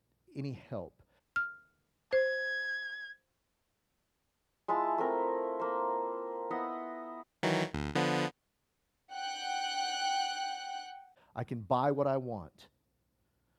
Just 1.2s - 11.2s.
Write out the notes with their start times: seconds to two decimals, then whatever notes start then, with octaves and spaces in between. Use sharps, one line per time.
1.36 F6
2.13 C5 G#6
4.68 G#3 E4 F4 A5
4.98 A3 C4 A#4
5.60 A#3 C5
6.51 B3 E4 D#5 F#5
7.43 D#3 E3 F#3
7.74 D2
7.95 D3 F3 B3
9.13 F#5 G5 F#6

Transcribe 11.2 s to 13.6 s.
I can buy what I want.